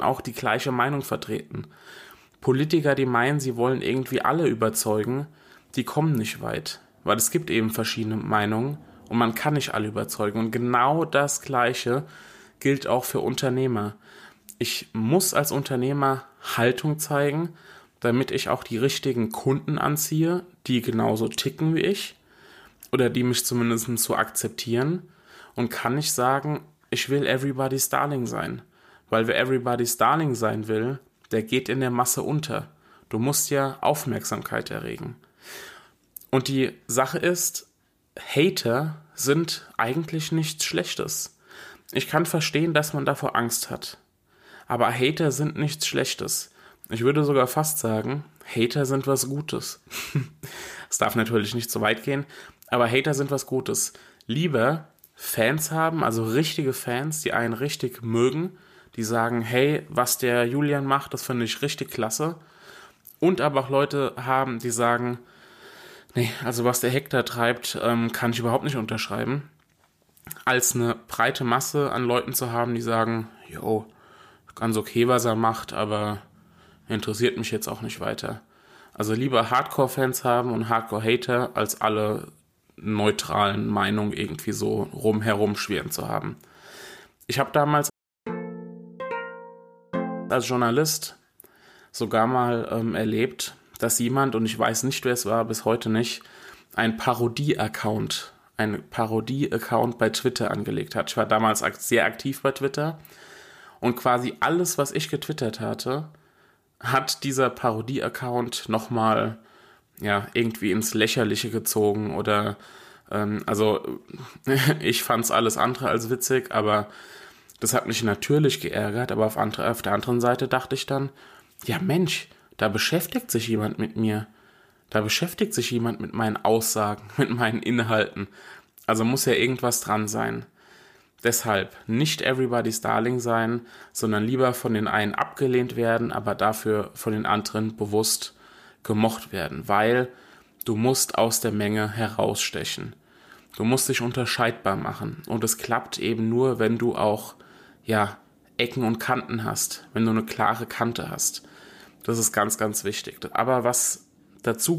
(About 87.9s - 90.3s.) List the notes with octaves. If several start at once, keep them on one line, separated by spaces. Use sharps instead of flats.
F3 A#3 A4
C5
A#4
F3 A3 C4 C5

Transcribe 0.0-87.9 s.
auch die gleiche Meinung vertreten. Politiker, die meinen, sie wollen irgendwie alle überzeugen, die kommen nicht weit, weil es gibt eben verschiedene Meinungen Und man kann nicht alle überzeugen. Und genau das Gleiche gilt auch für Unternehmer. Ich muss als Unternehmer Haltung zeigen, damit ich auch die richtigen Kunden anziehe, die genauso ticken wie ich oder die mich zumindest so akzeptieren und kann nicht sagen, ich will everybody's darling sein. Weil wer everybody's darling sein will, der geht in der Masse unter. Du musst ja Aufmerksamkeit erregen. Und die Sache ist, Hater sind eigentlich nichts Schlechtes. Ich kann verstehen, dass man davor Angst hat. Aber Hater sind nichts Schlechtes. Ich würde sogar fast sagen, Hater sind was Gutes. Es darf natürlich nicht so weit gehen, aber Hater sind was Gutes. Lieber Fans haben, also richtige Fans, die einen richtig mögen, die sagen, hey, was der Julian macht, das finde ich richtig klasse. Und aber auch Leute haben, die sagen, nee, also was der Hector treibt, ähm, kann ich überhaupt nicht unterschreiben. Als eine breite Masse an Leuten zu haben, die sagen, jo, ganz okay, was er macht, aber interessiert mich jetzt auch nicht weiter. Also lieber Hardcore-Fans haben und Hardcore-Hater, als alle neutralen Meinungen irgendwie so rumherum schweren zu haben. Ich habe damals